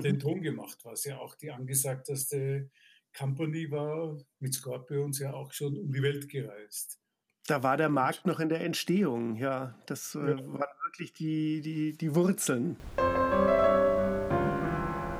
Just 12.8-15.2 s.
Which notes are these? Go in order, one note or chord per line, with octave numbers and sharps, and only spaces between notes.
F2 C5
C5
G3 C#5
E5
E5
G2 C#5
G2
C#2 F4
E3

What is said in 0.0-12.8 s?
den Ton gemacht, was ja auch die angesagteste Company war, mit Scorpions ja auch schon um die Welt gereist. Da war der Markt noch in der Entstehung, ja. Das äh, ja. waren wirklich die, die, die Wurzeln.